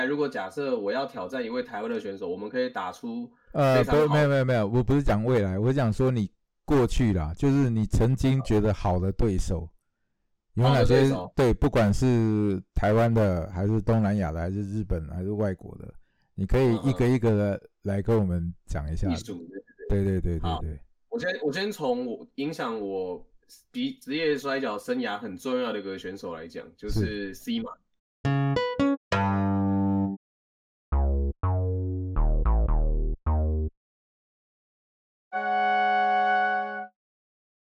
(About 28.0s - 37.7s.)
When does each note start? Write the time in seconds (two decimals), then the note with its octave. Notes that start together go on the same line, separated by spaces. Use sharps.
28.25 C#3
28.56 B4
28.80 C#4
29.12 G2
30.92 C#2
31.43 F#2
32.16 D#1
32.45 A1
32.68 D#1
33.26 D#2
35.33 G#3 C#5 F#5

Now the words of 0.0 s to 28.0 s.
如果假设我要挑战一位台湾的选手，我们可以打出呃，不，没有没有没有，我不是讲未来，我是讲说你过去啦，就是你曾经觉得好的对手有哪些？对，不管是台湾的，还是东南亚的，还是日本，还是外国的。你可以一个一个的来跟我们讲一下。艺术，对对对对对。我先我先从我影响我 比职业摔跤生涯很重要的一个选手来讲，就是 C 马。